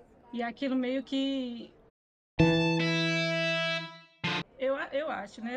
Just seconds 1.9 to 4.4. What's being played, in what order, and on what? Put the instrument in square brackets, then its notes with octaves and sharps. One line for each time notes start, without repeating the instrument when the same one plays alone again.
[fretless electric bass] E3 [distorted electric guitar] A5
[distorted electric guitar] E4
D3 F3